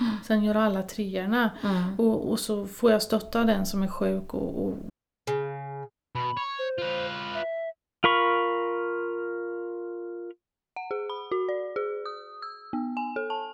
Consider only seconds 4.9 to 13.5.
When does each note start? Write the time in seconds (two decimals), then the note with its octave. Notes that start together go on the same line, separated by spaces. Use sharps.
5.27 C#3
6.15 B2 B5
6.37 C#5
6.59 C5
6.78 F4 B4
7.34 E5
8.04 F4 A#4 B5 C#6
10.76 F#5
10.91 G#4
11.10 B5
11.32 F#4
11.49 D5
11.76 G#4
12.06 D#6
12.42 E6
12.73 B3
12.97 G#5
13.16 A4
13.30 A5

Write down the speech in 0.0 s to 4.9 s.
sen gör alla treorna. Mm. Och, och så får jag stötta den som är sjuk och, och